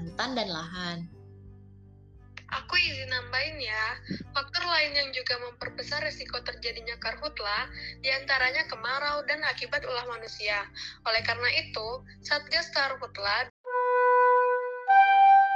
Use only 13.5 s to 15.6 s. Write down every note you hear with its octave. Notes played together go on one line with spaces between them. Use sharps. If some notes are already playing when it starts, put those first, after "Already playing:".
B4
G5